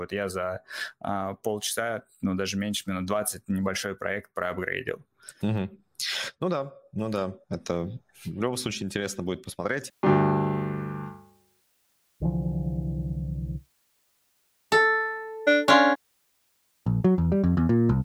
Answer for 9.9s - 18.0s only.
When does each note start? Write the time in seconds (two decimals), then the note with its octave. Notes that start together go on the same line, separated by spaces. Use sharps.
10.03 D2 G2
12.21 C2 D3 E3 F3
14.72 A4
15.47 D4
15.68 C#4 D4 F4
16.86 A#1
17.04 F#3
17.18 E2
17.32 G3
17.44 F2
17.57 E2
17.69 A#2
17.89 C2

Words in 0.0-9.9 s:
Вот я за а, полчаса, ну даже меньше минут 20 небольшой проект проапгрейдил. Угу. Ну да, ну да, это в любом случае интересно будет посмотреть.